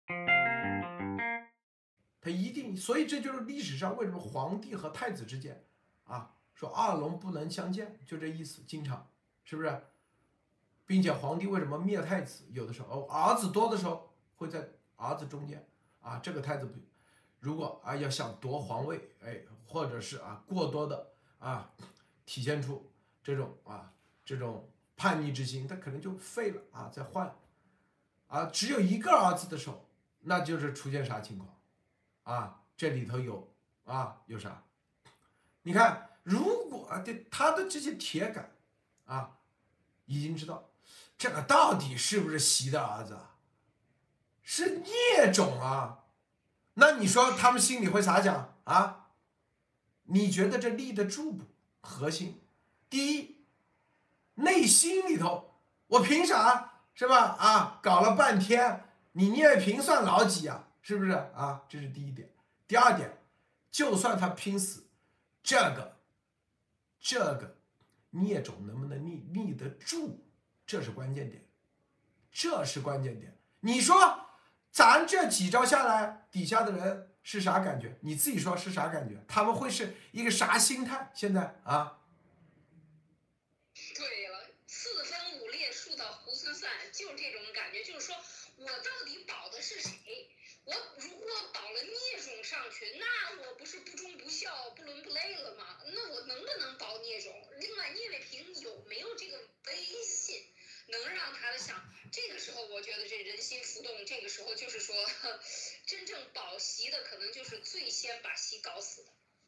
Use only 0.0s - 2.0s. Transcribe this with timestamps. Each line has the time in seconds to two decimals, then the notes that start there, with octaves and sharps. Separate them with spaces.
0.10 F3
0.27 C3 F5
0.45 A#3
0.63 G2
0.82 F3
1.00 G2
1.19 A#3